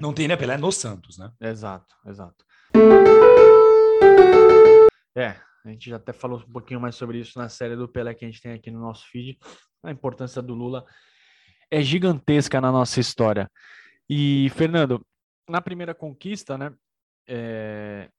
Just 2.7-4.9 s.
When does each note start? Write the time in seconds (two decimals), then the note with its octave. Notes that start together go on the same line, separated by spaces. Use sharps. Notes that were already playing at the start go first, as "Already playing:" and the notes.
2.74 A3
2.90 G4
3.06 A4
3.21 B4
3.37 A4
4.01 G4
4.17 F#4
4.32 A4
4.49 A4
4.65 A4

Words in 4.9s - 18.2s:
É, a gente já até falou um pouquinho mais sobre isso na série do Pelé que a gente tem aqui no nosso feed. A importância do Lula é gigantesca na nossa história. E, Fernando, na primeira conquista, né? É...